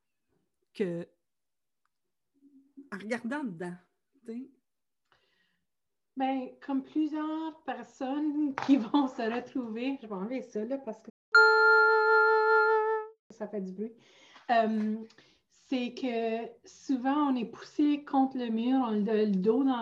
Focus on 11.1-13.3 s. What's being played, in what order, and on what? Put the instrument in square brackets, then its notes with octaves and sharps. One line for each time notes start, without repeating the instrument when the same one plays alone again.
[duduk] A4 [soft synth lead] F6